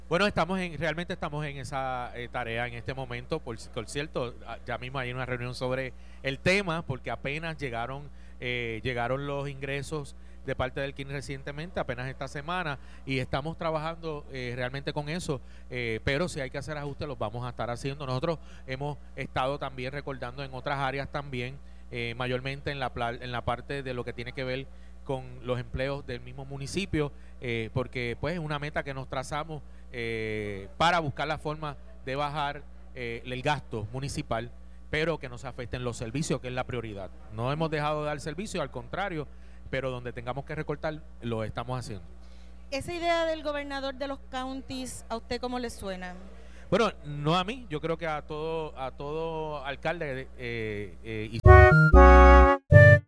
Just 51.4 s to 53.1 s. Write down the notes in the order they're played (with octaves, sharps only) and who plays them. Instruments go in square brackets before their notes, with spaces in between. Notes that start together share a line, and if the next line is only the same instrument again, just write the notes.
[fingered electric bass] D2 G2 [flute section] F#4 D#5 C#6
[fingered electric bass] D#3 [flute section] F6
[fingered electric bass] B1 [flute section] C#4 F#4 D#6
[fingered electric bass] G2 A#2 D3 [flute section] D5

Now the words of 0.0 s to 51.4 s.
Bueno, estamos en, realmente estamos en esa eh, tarea en este momento. Por, cierto, ah, ya mismo hay una reunión sobre el tema, porque apenas llegaron, eh, llegaron los ingresos de parte del KIN recientemente, apenas esta semana, y estamos trabajando eh, realmente con eso, eh, pero si hay que hacer ajustes los vamos a estar haciendo. Nosotros hemos estado también recordando en otras áreas también, eh, mayormente en la, en la parte de lo que tiene que ver con los empleos del mismo municipio, porque pues es una meta que nos trazamos para buscar la forma de bajar el gasto municipal pero que no se afecten los servicios, que es la prioridad. No hemos dejado de dar servicio, al contrario, pero donde tengamos que recortar, lo estamos haciendo. Esa idea del gobernador de los counties, ¿a usted cómo le suena? Bueno, no a mí, yo creo que a todo, a todo alcalde eh, eh, y